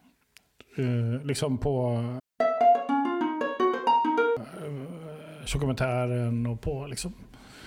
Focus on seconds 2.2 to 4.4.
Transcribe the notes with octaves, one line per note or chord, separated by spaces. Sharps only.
E5
F5
C#5
C#4
F4
D#4
C#5
F#4
C5
A#5
D#4
A#4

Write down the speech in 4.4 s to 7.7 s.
uh, dokumentären och på liksom...